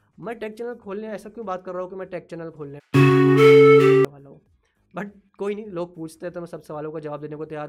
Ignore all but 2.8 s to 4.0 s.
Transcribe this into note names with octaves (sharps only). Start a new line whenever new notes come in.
C#3 F#4
A4
G4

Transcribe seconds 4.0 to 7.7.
वाला हूँ? बट कोई नहीं, लोग पूछते हैं तो मैं सब सवालों का जवाब देने को तैयार